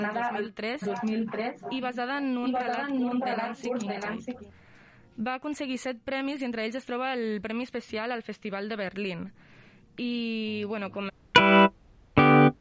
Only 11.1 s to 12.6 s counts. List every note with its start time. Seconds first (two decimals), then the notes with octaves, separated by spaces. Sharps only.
11.36 G3 E4 B4
12.18 D3 B3 G4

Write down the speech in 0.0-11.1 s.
en 2003 i basada en un relat de Nancy Kincaid. Va aconseguir set premis i entre ells es troba el Premi Especial al Festival de Berlín. I, bueno, com